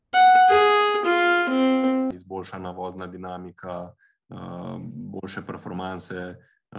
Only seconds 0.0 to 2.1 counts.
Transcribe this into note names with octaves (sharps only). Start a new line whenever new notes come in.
F#5
G#4
F4
C4